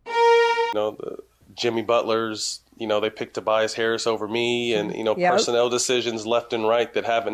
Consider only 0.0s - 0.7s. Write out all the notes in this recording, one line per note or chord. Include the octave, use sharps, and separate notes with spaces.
A#4